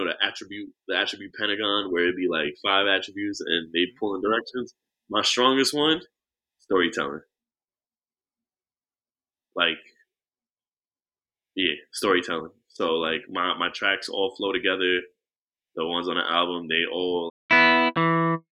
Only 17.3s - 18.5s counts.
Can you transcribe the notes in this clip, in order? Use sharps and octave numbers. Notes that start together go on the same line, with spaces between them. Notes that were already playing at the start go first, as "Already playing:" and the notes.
B3 E4
E3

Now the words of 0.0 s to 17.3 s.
know the attribute, the attribute pentagon, where it'd be like five attributes and they pull in directions. My strongest one, storytelling. Like, yeah, storytelling. So like my my tracks all flow together. The ones on the album, they all